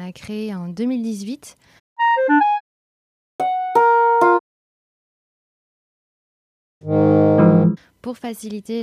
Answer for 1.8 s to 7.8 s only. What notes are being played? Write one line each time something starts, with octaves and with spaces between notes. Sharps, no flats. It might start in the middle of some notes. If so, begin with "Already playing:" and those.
A#5
C5
D4
G#5
F#5
A#4
F4
G#2 D#3
E3 F3 G#3